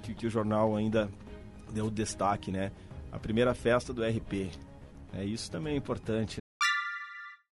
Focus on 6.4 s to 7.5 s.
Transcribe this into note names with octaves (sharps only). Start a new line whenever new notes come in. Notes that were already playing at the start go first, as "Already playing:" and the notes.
D6 F6 A6 B6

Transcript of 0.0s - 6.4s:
que, que o jornal ainda deu destaque, né? A primeira festa do RP. É, isso também é importante,